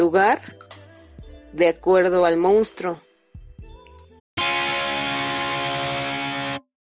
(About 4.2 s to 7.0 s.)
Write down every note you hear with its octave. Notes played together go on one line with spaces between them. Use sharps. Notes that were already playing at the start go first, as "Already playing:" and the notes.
C#4 F4